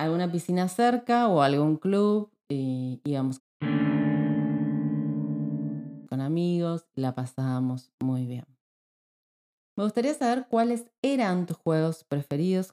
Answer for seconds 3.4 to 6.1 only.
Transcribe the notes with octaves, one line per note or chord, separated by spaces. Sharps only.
D3 D#3 A3 A#3 C#4 D4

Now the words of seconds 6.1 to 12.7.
con amigos, la pasábamos muy bien. Me gustaría saber cuáles eran tus juegos preferidos